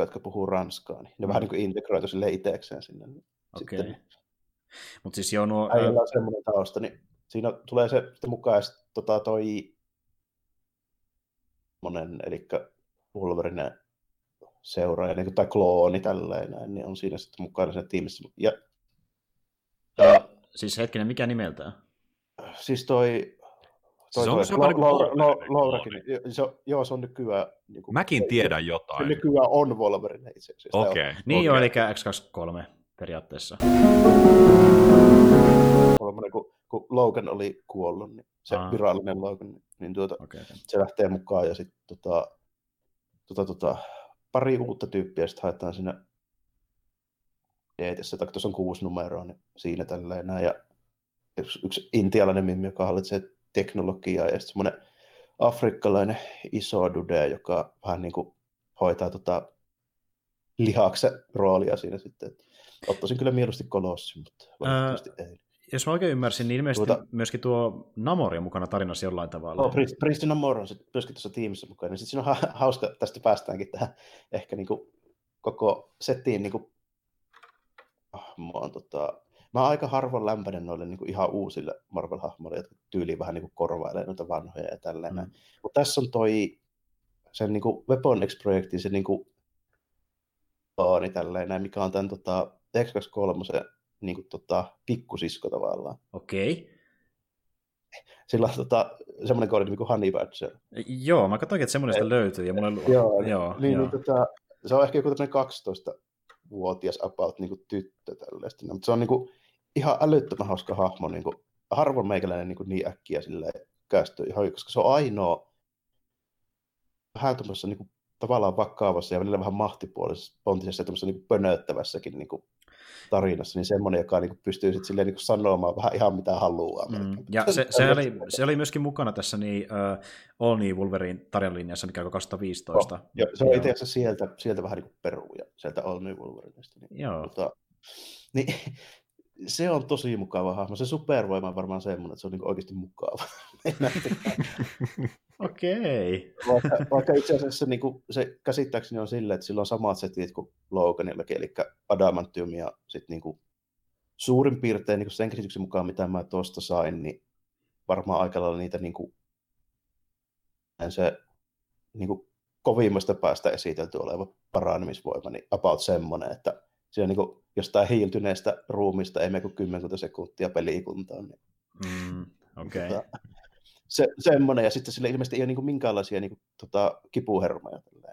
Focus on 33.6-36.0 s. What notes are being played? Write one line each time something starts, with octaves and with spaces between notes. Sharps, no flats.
B2 F4
G#3
A3 C#4 F#4
F#3
A2 F3
F#3
F3 G#3 B3
A3
C#3 B3
G#3 C#4